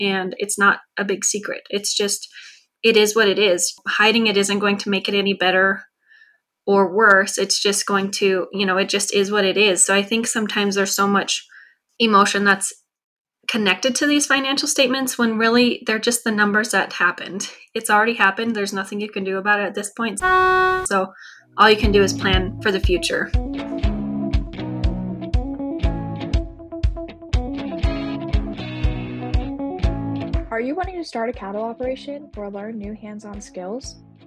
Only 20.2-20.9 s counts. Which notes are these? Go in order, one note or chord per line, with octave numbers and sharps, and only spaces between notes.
F#4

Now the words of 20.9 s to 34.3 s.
So all you can do is plan for the future. You wanting to start a cattle operation or learn new hands on skills?